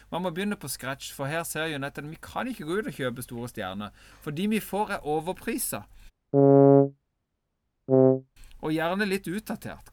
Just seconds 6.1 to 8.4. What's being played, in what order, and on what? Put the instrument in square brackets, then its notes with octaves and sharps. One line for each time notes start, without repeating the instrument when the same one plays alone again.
[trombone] C#3
C3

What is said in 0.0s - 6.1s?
Man må begynne på scratch, for her ser United vi kan ikke gå ut og kjøpe store stjerner. For de vi får, er overprisa.